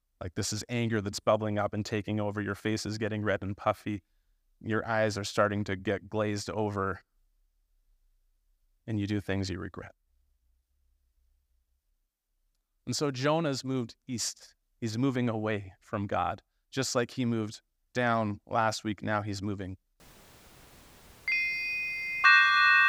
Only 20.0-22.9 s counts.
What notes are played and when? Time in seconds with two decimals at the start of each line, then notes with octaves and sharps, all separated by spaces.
21.28 C7 D#7
22.24 C#6 D6 F#6 G6 A#6 E7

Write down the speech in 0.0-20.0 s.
Like this is anger that's bubbling up and taking over. Your face is getting red and puffy. Your eyes are starting to get glazed over. And you do things you regret. And so Jonah's moved east. He's moving away from God. Just like he moved down last week, now he's moving